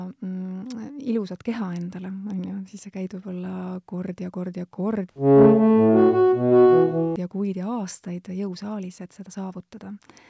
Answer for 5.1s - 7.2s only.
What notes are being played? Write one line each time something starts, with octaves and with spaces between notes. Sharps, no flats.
C#3
A3
A3
A2
F#4
F#4
B2
F#4
E3
E3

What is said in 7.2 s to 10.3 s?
ja kuid ja aastaid jõusaalis, et seda saavutada